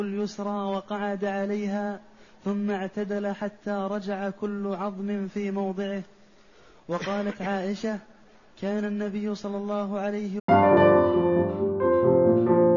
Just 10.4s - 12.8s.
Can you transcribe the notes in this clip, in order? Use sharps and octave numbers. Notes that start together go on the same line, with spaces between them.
G2 F5
D5
D3 F3
D5
F2
F3
G2
G3
F2 C5
C3 F3
A#2
F3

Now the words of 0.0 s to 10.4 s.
اليسرى وقعد عليها ثم اعتدل حتى رجع كل عظم في موضعه. وقالت عائشة كان النبي صلى الله عليه